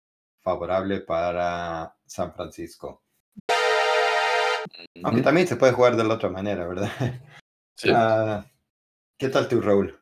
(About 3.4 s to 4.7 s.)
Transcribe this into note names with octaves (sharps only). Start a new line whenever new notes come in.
A4 B4 D#5 F5 G5 A#5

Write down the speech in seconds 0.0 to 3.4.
favorable para San Francisco.